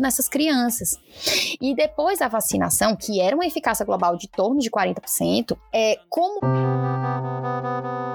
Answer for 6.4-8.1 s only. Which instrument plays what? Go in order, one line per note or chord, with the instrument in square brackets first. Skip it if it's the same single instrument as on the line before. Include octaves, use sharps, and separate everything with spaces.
[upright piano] C3 [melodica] G4
[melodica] B3
G4
B3
B3
B3
B3
B3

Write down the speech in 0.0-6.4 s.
nessas crianças. E depois da vacinação, que era uma eficácia global de torno de 40%, é, como